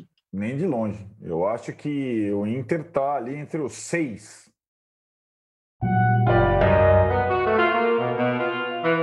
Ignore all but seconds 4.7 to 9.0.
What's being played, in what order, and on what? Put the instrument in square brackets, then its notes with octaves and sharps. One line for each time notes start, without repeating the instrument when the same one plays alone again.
[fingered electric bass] A#2 F#3 G3 [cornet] F#5
[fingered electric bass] F#1 [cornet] G3 [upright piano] F4 D5
[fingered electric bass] C2 [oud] F#2 [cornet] D#5
[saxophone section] B3
F#4
A3
F4
A#3
B2
B2
F4
E3